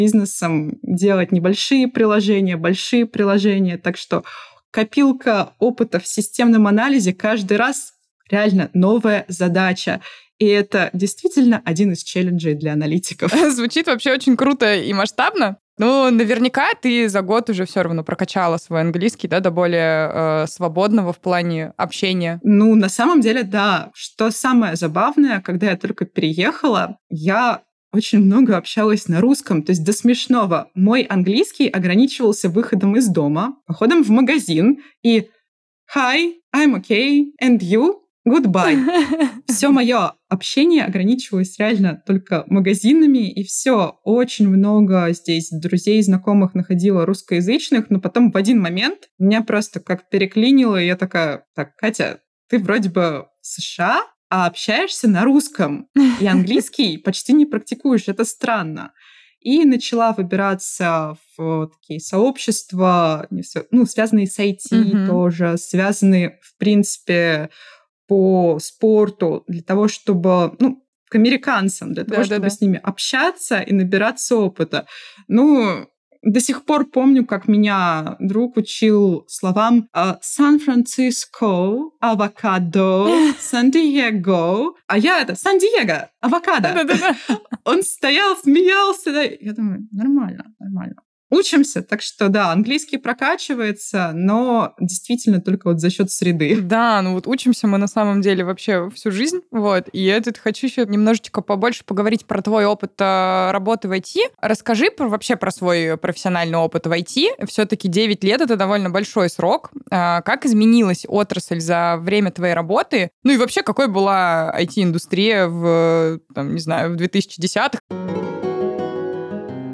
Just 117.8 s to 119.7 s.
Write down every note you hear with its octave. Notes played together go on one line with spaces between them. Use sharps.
F#3 A#4
E3 A#4
A4
C#4 A#4
E3 F#4
G#3
E3 F#4
C#4
E3
G#3
C3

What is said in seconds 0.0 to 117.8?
бизнесам делать небольшие приложения, большие приложения. Так что копилка опыта в системном анализе каждый раз реально новая задача. И это действительно один из челленджей для аналитиков. Звучит вообще очень круто и масштабно. Ну, наверняка ты за год уже все равно прокачала свой английский, да, до более э, свободного в плане общения. Ну, на самом деле, да. Что самое забавное, когда я только переехала, я очень много общалась на русском, то есть до смешного. Мой английский ограничивался выходом из дома, походом в магазин и «Hi, I'm okay, and you?» Goodbye. Все мое общение ограничивалось реально только магазинами, и все. Очень много здесь друзей, знакомых находила русскоязычных, но потом в один момент меня просто как переклинило, и я такая, так, Катя, ты вроде бы в США, а общаешься на русском, и английский почти не практикуешь. Это странно. И начала выбираться в такие сообщества, ну, связанные с IT mm-hmm. тоже, связанные, в принципе, по спорту для того, чтобы, ну, к американцам, для того, да, чтобы да, да. с ними общаться и набираться опыта. Ну, до сих пор помню, как меня друг учил словам а, Сан-Франциско, авокадо, Сан-Диего, а я это Сан-Диего, авокадо. Он стоял, смеялся, да. Я думаю, нормально, нормально учимся, так что да, английский прокачивается, но действительно только вот за счет среды. Да, ну вот учимся мы на самом деле вообще всю жизнь, вот, и я тут хочу еще немножечко побольше поговорить про твой опыт э, работы в IT. Расскажи про, вообще про свой профессиональный опыт в IT. Все-таки 9 лет— это довольно большой срок. А как изменилась отрасль за время твоей работы? Ну и вообще, какой была IT-индустрия в, там, не знаю, в 2010-х,